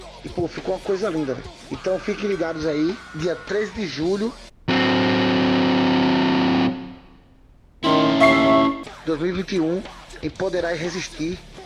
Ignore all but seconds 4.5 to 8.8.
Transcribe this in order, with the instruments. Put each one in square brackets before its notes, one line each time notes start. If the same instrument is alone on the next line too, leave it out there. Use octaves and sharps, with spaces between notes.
[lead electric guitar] F#3 C4
[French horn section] D#3 [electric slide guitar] C#4 E4 [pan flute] C6
[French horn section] D#2 [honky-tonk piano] E5 C7 [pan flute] C#6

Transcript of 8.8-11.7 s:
de 2021, Empoderar e Resistir,